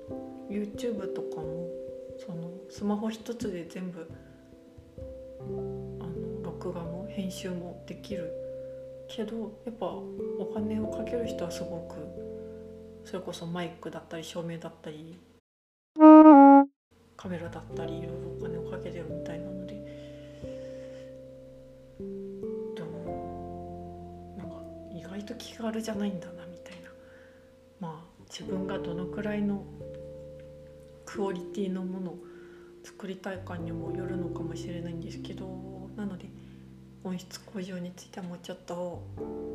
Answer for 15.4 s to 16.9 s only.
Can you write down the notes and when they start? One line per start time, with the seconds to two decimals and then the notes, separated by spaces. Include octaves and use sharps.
15.99 D#4
16.24 D#4
16.34 C#4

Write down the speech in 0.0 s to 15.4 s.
YouTube とかも そのスマホ一つで全部あの録画も編集もできるけどやっぱお金をかける人はすごくそれこそマイクだったり照明だったり